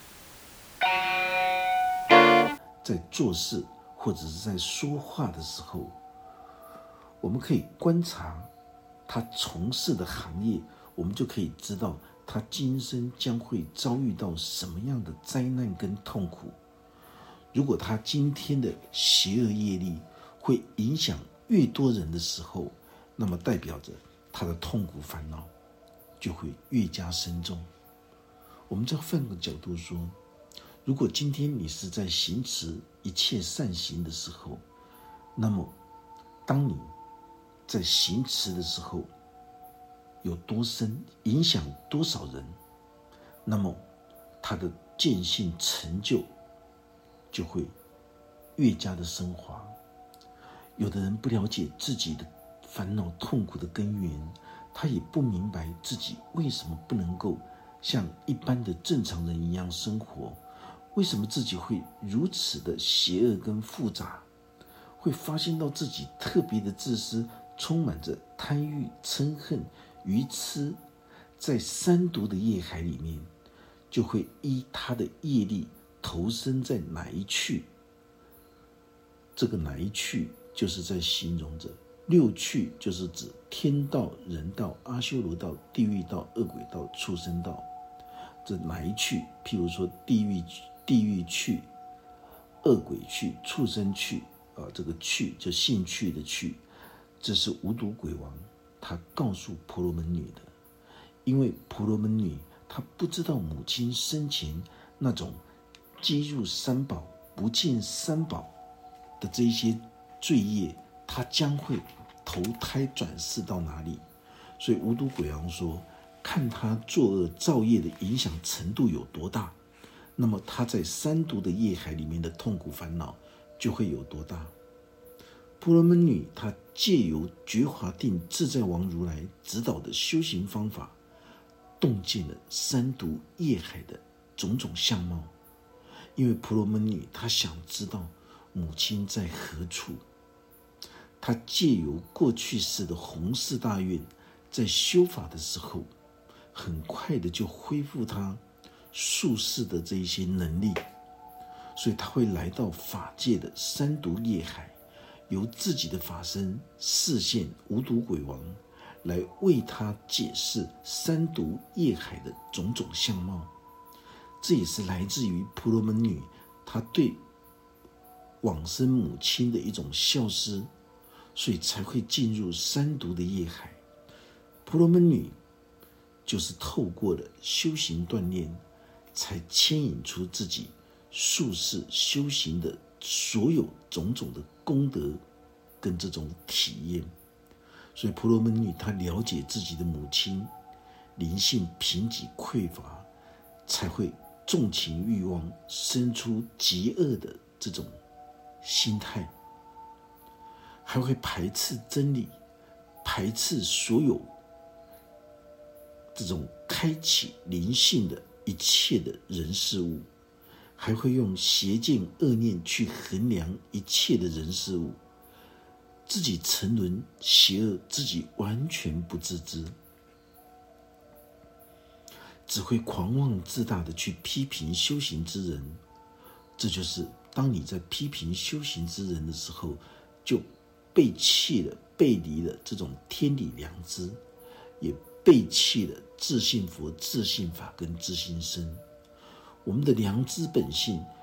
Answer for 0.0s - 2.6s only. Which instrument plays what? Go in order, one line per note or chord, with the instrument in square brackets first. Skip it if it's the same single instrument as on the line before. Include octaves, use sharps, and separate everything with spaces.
[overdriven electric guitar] F#5 A#5
[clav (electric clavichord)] D3 A#3 C#5 [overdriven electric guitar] D4 [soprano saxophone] F4